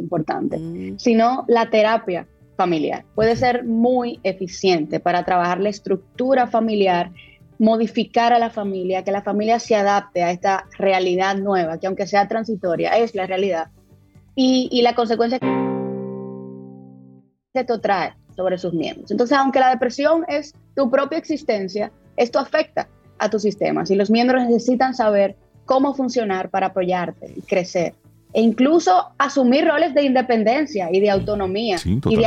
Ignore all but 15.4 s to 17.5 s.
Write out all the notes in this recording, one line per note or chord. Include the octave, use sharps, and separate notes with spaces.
C3 G3 C4 G4 A#4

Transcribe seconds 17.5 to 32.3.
que esto trae sobre sus miembros. Entonces, aunque la depresión es tu propia existencia, esto afecta a tus sistemas y los miembros necesitan saber cómo funcionar para apoyarte y crecer e incluso asumir roles de independencia y de autonomía y de